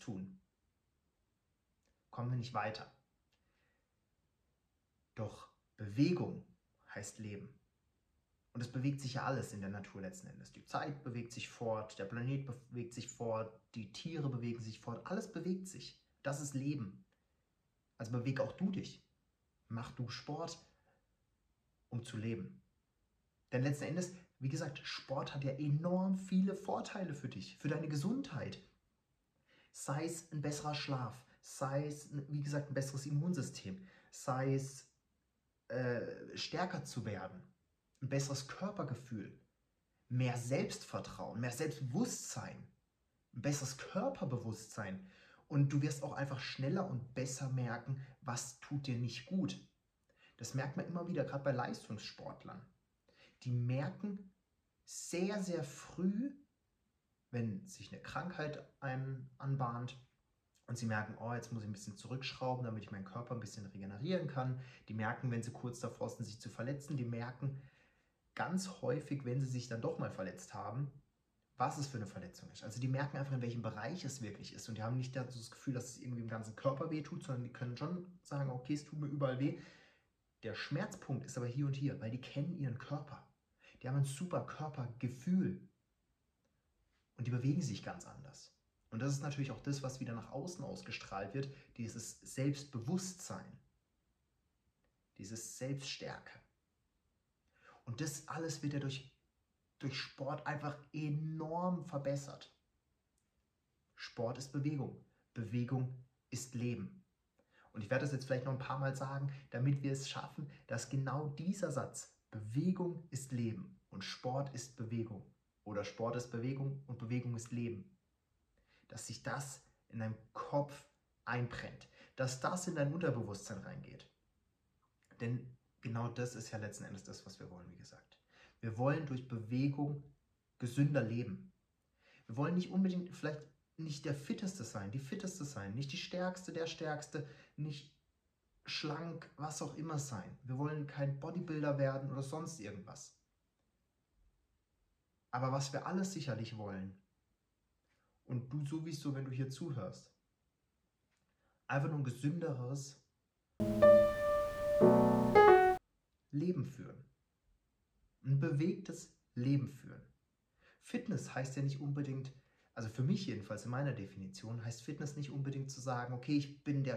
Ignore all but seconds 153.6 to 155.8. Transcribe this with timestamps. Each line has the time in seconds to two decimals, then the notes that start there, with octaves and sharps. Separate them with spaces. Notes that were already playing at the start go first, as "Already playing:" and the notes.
Already playing: A2 G#3
153.82 D5
154.81 B2 F#3 A3
155.35 G#4
155.48 F#4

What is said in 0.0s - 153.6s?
tun, kommen wir nicht weiter. Doch Bewegung heißt Leben. Und es bewegt sich ja alles in der Natur letzten Endes. Die Zeit bewegt sich fort, der Planet bewegt sich fort, die Tiere bewegen sich fort, alles bewegt sich. Das ist Leben. Also beweg auch du dich. Mach du Sport, um zu leben. Denn letzten Endes, wie gesagt, Sport hat ja enorm viele Vorteile für dich, für deine Gesundheit. Sei es ein besserer Schlaf, sei es, wie gesagt, ein besseres Immunsystem, sei es äh, stärker zu werden, ein besseres Körpergefühl, mehr Selbstvertrauen, mehr Selbstbewusstsein, ein besseres Körperbewusstsein. Und du wirst auch einfach schneller und besser merken, was tut dir nicht gut. Das merkt man immer wieder, gerade bei Leistungssportlern. Die merken sehr, sehr früh, wenn sich eine Krankheit einem anbahnt und sie merken, oh, jetzt muss ich ein bisschen zurückschrauben, damit ich meinen Körper ein bisschen regenerieren kann. Die merken, wenn sie kurz davor sind, sich zu verletzen, die merken, ganz häufig, wenn sie sich dann doch mal verletzt haben, was es für eine Verletzung ist. Also die merken einfach, in welchem Bereich es wirklich ist. Und die haben nicht das Gefühl, dass es irgendwie im ganzen Körper weh tut, sondern die können schon sagen, okay, es tut mir überall weh. Der Schmerzpunkt ist aber hier und hier, weil die kennen ihren Körper. Die haben ein super Körpergefühl. Und die bewegen sich ganz anders. Und das ist natürlich auch das, was wieder nach außen ausgestrahlt wird, dieses Selbstbewusstsein, dieses Selbststärke. Und das alles wird ja durch, durch Sport einfach enorm verbessert. Sport ist Bewegung. Bewegung ist Leben. Und ich werde das jetzt vielleicht noch ein paar Mal sagen, damit wir es schaffen, dass genau dieser Satz, Bewegung ist Leben und Sport ist Bewegung oder Sport ist Bewegung und Bewegung ist Leben, dass sich das in deinem Kopf einbrennt, dass das in dein Unterbewusstsein reingeht. Denn genau das ist ja letzten Endes das, was wir wollen, wie gesagt. Wir wollen durch Bewegung gesünder leben. Wir wollen nicht unbedingt vielleicht nicht der Fitteste sein, die Fitteste sein, nicht die Stärkste, der Stärkste, nicht schlank, was auch immer sein. Wir wollen kein Bodybuilder werden oder sonst irgendwas. Aber was wir alles sicherlich wollen, und du sowieso, wenn du hier zuhörst, einfach nur ein gesünderes